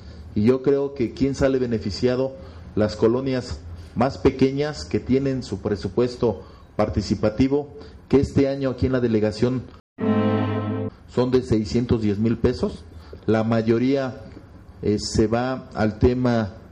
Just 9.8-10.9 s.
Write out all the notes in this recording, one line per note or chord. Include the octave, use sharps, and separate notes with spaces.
G#2 A3 C4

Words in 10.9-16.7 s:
son de 610 mil pesos, la mayoría eh, se va al tema